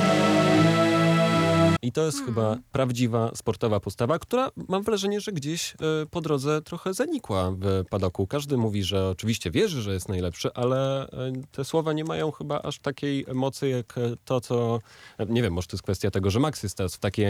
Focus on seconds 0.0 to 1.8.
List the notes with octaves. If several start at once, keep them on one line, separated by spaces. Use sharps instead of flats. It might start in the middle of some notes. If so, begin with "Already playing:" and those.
Already playing: G#2 D#3 F#3 E5
A2 E3
G2 E3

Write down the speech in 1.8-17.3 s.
I to jest chyba prawdziwa sportowa postawa, która mam wrażenie, że gdzieś e, po drodze trochę zanikła w padoku. Każdy mówi, że oczywiście wierzy, że jest najlepszy, ale e, te słowa nie mają chyba aż takiej mocy, jak to, co... e, Nie wiem, może to jest kwestia tego, że Max jest teraz w takiej, a